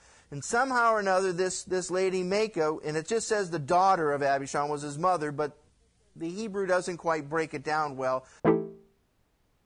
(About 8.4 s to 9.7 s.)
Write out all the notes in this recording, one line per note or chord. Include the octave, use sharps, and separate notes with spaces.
E3 A3 D#4 E4 G4 A4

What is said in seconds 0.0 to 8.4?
And somehow or another, this, this lady Maacah, and it just says the daughter of Abishai was his mother, but the Hebrew doesn't quite break it down well.